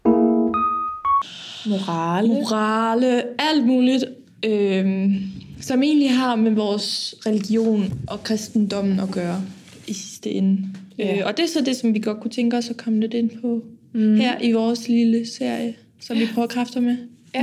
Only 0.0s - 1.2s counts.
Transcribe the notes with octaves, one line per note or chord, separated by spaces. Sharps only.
A3 A#3 E4 G#4
D#6
C#6